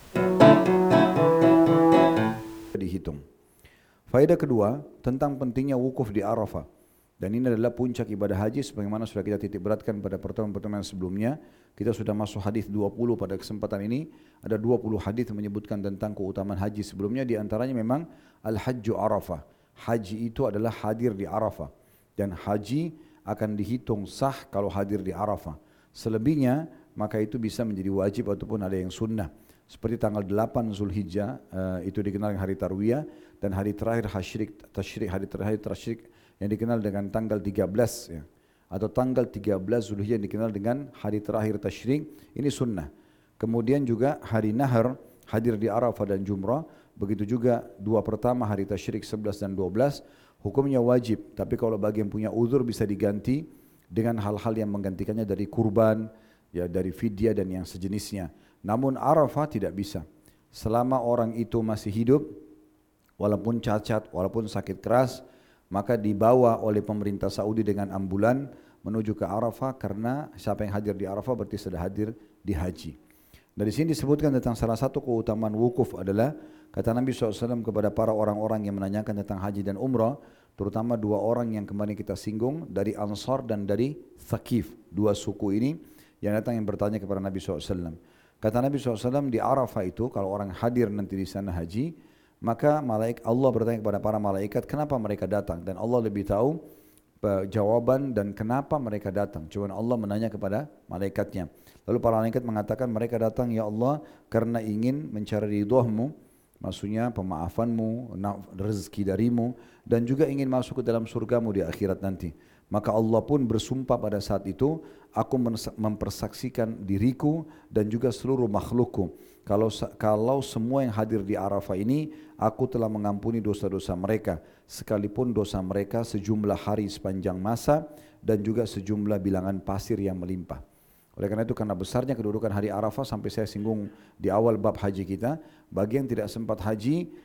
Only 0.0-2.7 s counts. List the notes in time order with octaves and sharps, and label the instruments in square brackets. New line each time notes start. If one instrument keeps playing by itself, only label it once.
[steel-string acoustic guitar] E2 [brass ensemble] F#3
[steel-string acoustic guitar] D3 A3 C#4 E4
[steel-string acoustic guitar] E2 [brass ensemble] F#3
[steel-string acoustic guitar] D3 A3 C#4 E4
[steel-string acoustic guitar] D3 [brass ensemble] E3
[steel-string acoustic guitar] F#3 C#4 E4
[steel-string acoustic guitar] D3 [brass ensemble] E3
[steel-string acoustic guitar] F#3 C#4 E4
A2